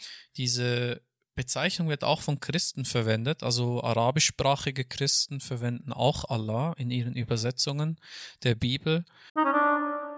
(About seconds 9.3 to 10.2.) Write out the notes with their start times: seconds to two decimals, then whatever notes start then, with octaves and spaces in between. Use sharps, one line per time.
9.37 D#4
9.45 C#4
9.53 D4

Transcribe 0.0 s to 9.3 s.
Diese Bezeichnung wird auch von Christen verwendet, also arabischsprachige Christen verwenden auch Allah in ihren Übersetzungen der Bibel.